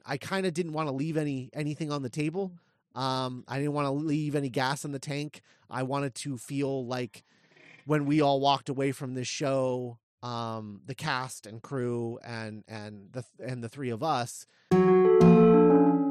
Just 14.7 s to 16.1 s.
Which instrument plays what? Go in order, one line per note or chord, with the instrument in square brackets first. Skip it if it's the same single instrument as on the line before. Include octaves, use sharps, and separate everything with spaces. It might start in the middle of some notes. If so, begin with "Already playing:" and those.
[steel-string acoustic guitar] F#3 [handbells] F#4
[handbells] F#4
A4
[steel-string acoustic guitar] F3 [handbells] A#3
[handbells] A4
D4
C#4
C#4